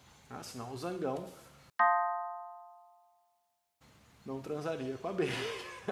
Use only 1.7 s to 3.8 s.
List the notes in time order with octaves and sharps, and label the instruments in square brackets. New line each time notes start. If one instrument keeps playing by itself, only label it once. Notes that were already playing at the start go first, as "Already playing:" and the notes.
[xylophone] F5 A5 C6 D#6 G6 A#6